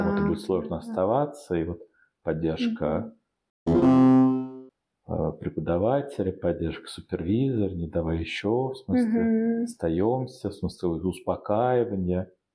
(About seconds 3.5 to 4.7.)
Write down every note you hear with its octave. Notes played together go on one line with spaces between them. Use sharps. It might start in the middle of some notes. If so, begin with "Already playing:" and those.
E2
F3
C3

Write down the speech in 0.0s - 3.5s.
Кому-то будет сложно да. оставаться, и вот поддержка